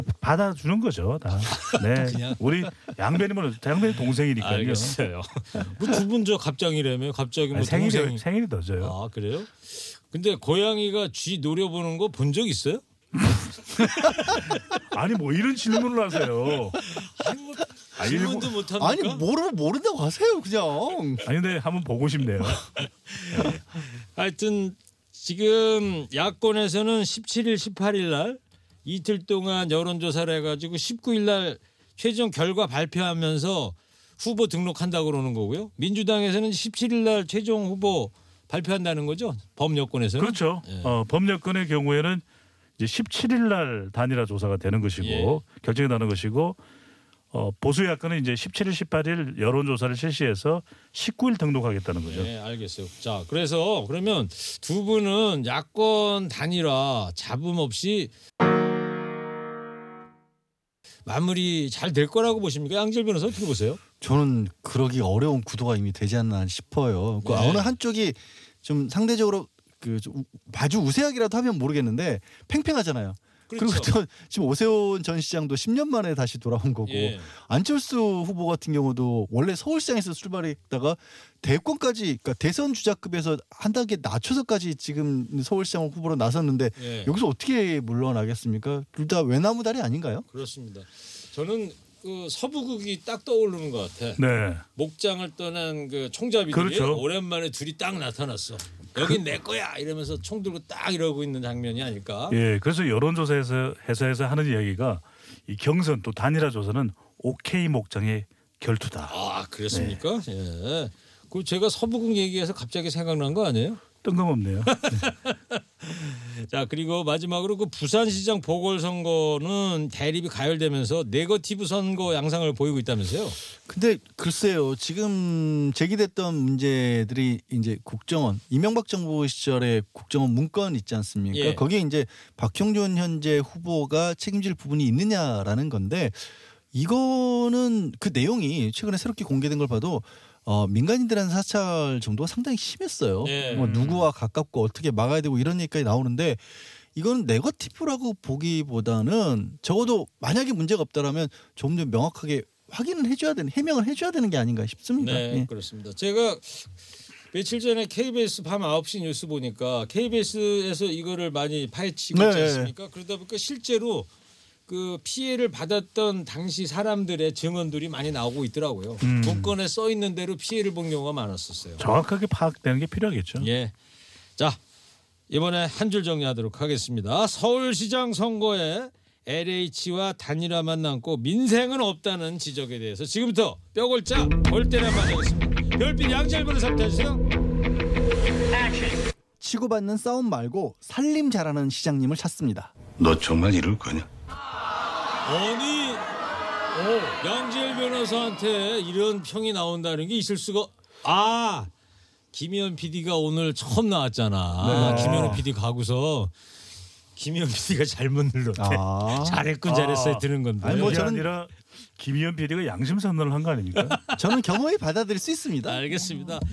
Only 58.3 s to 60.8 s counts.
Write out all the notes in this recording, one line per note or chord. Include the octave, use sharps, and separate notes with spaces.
D#3 F#3 A#3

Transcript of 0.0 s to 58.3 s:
받아주는 거죠, 다. 네. 그냥. 우리 양배님은 양배님 동생이니까요. 알겠어요. 뭐두분 저 갑장이라며 갑자기 뭐 아니, 생일이 동생. 생일이 더져요. 아 그래요? 근데 고양이가 쥐 노려보는 거 본 적 있어요? 아니 뭐 이런 질문을 하세요. 아니 뭐 아니, 질문도 못 합니까? 아니 모르 모른다고 하세요 그냥. 아니 근데 한번 보고 싶네요. 하여튼 지금 야권에서는 17일, 18일 날 이틀 동안 여론조사를 해가지고 19일 날 최종 결과 발표하면서 후보 등록한다고 그러는 거고요. 민주당에서는 17일 날 최종 후보 발표한다는 거죠. 범여권에서는. 그렇죠. 예. 어, 법여권의 경우에는 이제 17일 날 단일화 조사가 되는 것이고 예. 결정이 나는 것이고 어, 보수 야권은 이제 17일, 18일 여론조사를 실시해서 19일 등록하겠다는 거죠. 네, 알겠어요. 자, 그래서 그러면 두 분은 야권 단일화 잡음 없이